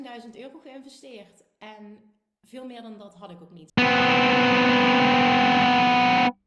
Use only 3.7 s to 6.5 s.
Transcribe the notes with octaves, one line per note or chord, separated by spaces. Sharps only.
B3 C4